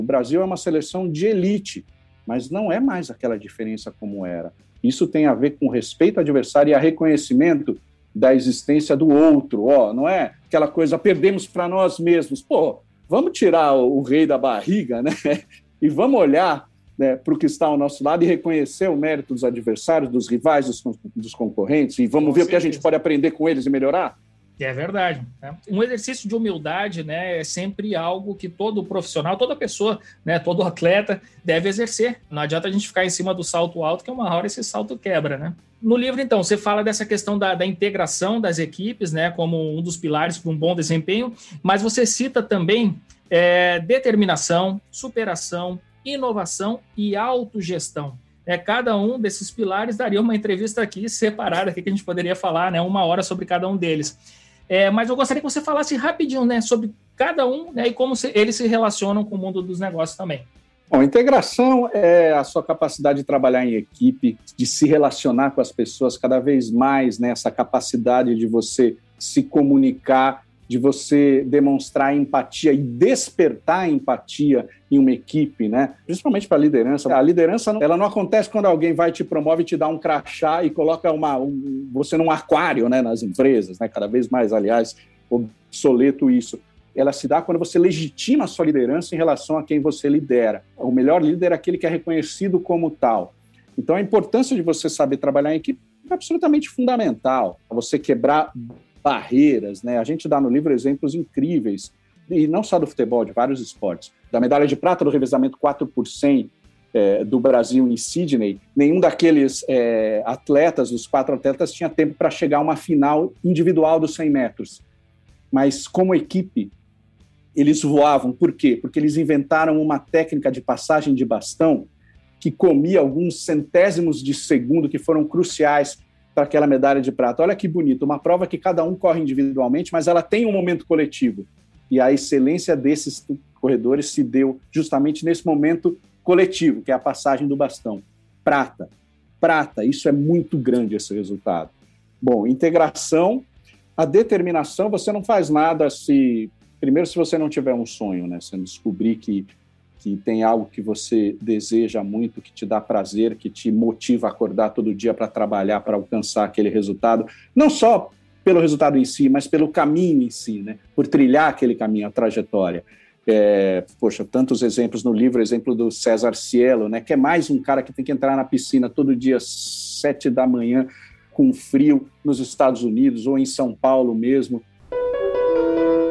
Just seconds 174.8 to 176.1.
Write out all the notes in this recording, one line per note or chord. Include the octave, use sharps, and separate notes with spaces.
B4
C#5
G4
B4
E4
A#4
B4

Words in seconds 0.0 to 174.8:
Brasil é uma seleção de elite, mas não é mais aquela diferença como era. Isso tem a ver com respeito ao adversário e a reconhecimento da existência do outro, ó, não é aquela coisa perdemos para nós mesmos. Pô, vamos tirar o, o rei da barriga, né? E vamos olhar né, para o que está ao nosso lado e reconhecer o mérito dos adversários, dos rivais, dos, dos concorrentes, e vamos com ver certeza. o que a gente pode aprender com eles e melhorar? É verdade. Né? Um exercício de humildade né, é sempre algo que todo profissional, toda pessoa, né, todo atleta deve exercer. Não adianta a gente ficar em cima do salto alto, que uma hora esse salto quebra. Né? No livro, então, você fala dessa questão da, da integração das equipes né, como um dos pilares para um bom desempenho, mas você cita também é, determinação, superação, inovação e autogestão. É, cada um desses pilares daria uma entrevista aqui separada aqui que a gente poderia falar, né, uma hora sobre cada um deles. É, mas eu gostaria que você falasse rapidinho né, sobre cada um né, e como se, eles se relacionam com o mundo dos negócios também. Bom, integração é a sua capacidade de trabalhar em equipe, de se relacionar com as pessoas cada vez mais, né, essa capacidade de você se comunicar de você demonstrar empatia e despertar empatia em uma equipe, né? Principalmente para a liderança. A liderança ela não acontece quando alguém vai te promove, te dá um crachá e coloca uma, um, você num aquário, né? Nas empresas, né? Cada vez mais, aliás, obsoleto isso. Ela se dá quando você legitima a sua liderança em relação a quem você lidera. O melhor líder é aquele que é reconhecido como tal. Então, a importância de você saber trabalhar em equipe é absolutamente fundamental. Você quebrar barreiras, né? A gente dá no livro exemplos incríveis, e não só do futebol, de vários esportes. Da medalha de prata do revezamento 4 por 100 é, do Brasil em Sydney, nenhum daqueles é, atletas, os quatro atletas, tinha tempo para chegar a uma final individual dos 100 metros. Mas como equipe, eles voavam. Por quê? Porque eles inventaram uma técnica de passagem de bastão que comia alguns centésimos de segundo que foram cruciais para aquela medalha de prata. Olha que bonito, uma prova que cada um corre individualmente, mas ela tem um momento coletivo. E a excelência desses corredores se deu justamente nesse momento coletivo, que é a passagem do bastão. Prata. Prata, isso é muito grande esse resultado. Bom, integração, a determinação, você não faz nada se primeiro se você não tiver um sonho, né? Você descobrir que que tem algo que você deseja muito, que te dá prazer, que te motiva a acordar todo dia para trabalhar, para alcançar aquele resultado, não só pelo resultado em si, mas pelo caminho em si, né? Por trilhar aquele caminho, a trajetória. É, poxa, tantos exemplos no livro, exemplo do César Cielo, né? Que é mais um cara que tem que entrar na piscina todo dia sete da manhã com frio nos Estados Unidos ou em São Paulo mesmo,